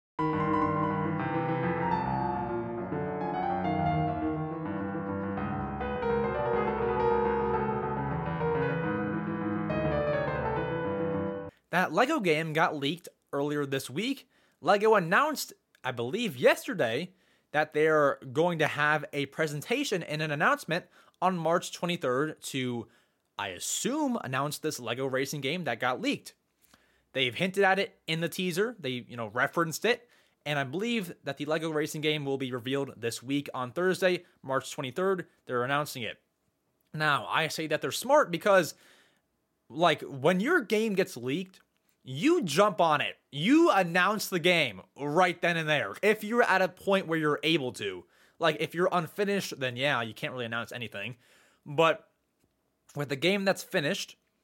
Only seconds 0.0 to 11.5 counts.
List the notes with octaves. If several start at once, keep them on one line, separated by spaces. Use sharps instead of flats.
D#3 B5
G2
C6
D#3
B5
G2 C6
D#3
B5
G2
E3
C3
E3
E3
F2
C3
A#5
C2 A5
C2
F3
A#2
A#2
F3
F#2
D3
F#2
F3 G#5
F#2 F#5
G5
F#2
D#3 F5
D#2
F5
D#3
D#2 E5
D#3
D#3
E3
G2
G2
E3
G2
G2
C#2
C#2
C#2
C#2 B4
C#2
A#4
C#2
B2 C5
B2 D5
A#4
C#2 G#4
C#2 A4
B2 A#4
B4
B2 A#4
C#2
C#2
B2
C#2 A4
B2
C#2
C#3
E2
E2
E2 A#4
C#3
B4
E2
G#2
G#2
E3
E3
G#2
E3
D2 D#5
D2
D5
D2
D5
C3 C#5
D2 C5
B4
C3 A4
E3 B4
E3
G2
E3
G2